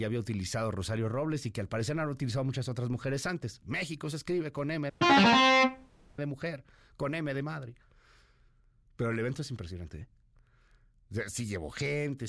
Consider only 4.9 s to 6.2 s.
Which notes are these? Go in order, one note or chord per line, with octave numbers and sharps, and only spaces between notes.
F4
C#4
G3
A#3
C4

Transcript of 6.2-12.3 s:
de mujer, con M de madre. Pero el evento es impresionante. ¿eh? si llevó gente,